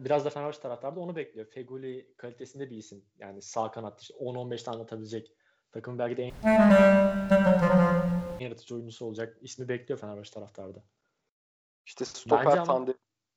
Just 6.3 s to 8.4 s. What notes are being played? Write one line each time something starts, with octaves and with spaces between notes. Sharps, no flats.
A3
G#3
G3
G3
F#3
F3
F#3
F3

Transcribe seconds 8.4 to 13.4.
yaratıcı oyuncusu olacak. İsmi bekliyor Fenerbahçe taraftarı da. İşte stoper tandem